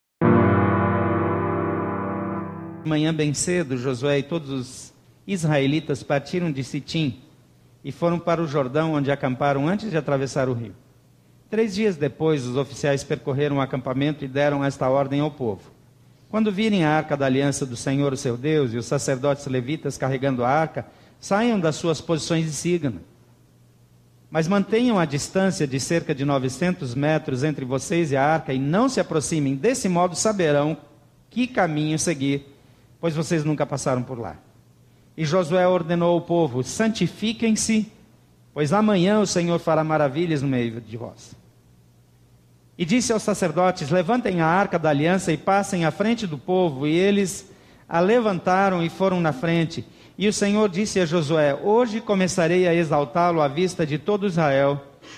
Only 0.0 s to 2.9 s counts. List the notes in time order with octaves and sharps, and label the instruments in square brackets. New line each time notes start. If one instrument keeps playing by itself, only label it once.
[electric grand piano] G2 A#2 E3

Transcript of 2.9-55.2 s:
manhã bem cedo Josué e todos os israelitas partiram de Sitim e foram para o Jordão, onde acamparam antes de atravessar o rio. Três dias depois, os oficiais percorreram o acampamento e deram esta ordem ao povo: quando virem a arca da aliança do Senhor, seu Deus, e os sacerdotes levitas carregando a arca, saiam das suas posições e sigam. Mas mantenham a distância de cerca de 900 metros entre vocês e a arca e não se aproximem. Desse modo saberão que caminho seguir, pois vocês nunca passaram por lá. E Josué ordenou ao povo: santifiquem-se, pois amanhã o Senhor fará maravilhas no meio de vós. E disse aos sacerdotes: Levantem a arca da aliança e passem à frente do povo. E eles a levantaram e foram na frente. E o Senhor disse a Josué: Hoje começarei a exaltá-lo à vista de todo Israel,